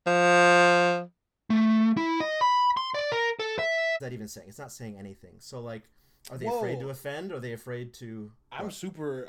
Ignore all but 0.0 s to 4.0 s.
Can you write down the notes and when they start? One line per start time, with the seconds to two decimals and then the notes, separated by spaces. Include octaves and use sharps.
0.07 F3
1.50 A3
1.97 E4
2.20 D#5
2.41 B5
2.77 C6
2.94 D5
3.12 A#4
3.39 A4
3.59 E5